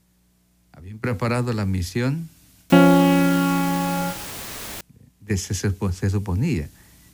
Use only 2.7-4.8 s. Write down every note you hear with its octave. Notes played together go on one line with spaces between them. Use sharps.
F3 C#4